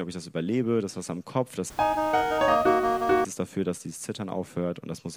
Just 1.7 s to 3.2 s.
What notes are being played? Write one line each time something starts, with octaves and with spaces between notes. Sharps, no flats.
D#4 G#5
D#4
A#4 F#5
D#4
C#5
A#3 D#5
A#3 F#4
A#3
A#3
F#4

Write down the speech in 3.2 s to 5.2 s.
ist dafür, dass dieses Zittern aufhört und das muss